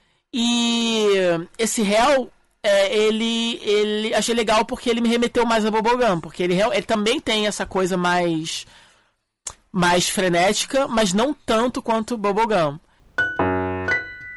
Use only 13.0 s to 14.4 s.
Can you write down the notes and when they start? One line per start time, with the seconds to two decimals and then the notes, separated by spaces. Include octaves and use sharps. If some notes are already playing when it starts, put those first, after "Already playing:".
13.18 F#6
13.39 F#2
13.88 F#6 B6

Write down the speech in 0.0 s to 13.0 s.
E esse réu, é, ele, ele achei legal porque ele me remeteu mais a Bobogam, porque ele, ele também tem essa coisa mais mais frenética, mas não tanto quanto Bubblegum.